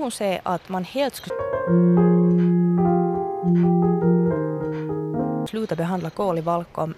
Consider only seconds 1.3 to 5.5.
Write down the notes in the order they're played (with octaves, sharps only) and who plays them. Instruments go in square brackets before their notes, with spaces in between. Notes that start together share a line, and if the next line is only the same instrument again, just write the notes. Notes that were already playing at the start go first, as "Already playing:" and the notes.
Already playing: [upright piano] A#4 C5
C#5
C5
[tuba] F3 [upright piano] A#4
[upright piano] G#4
G4
F4
G4
[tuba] F3
[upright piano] G4
G#4
[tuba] F3 [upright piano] A#4
[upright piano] A#4
[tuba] D#3 [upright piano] C5
[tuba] D#3 [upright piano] A#4
[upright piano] G#4
A#3
C4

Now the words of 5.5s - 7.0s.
sluta behandla kol i Valkom,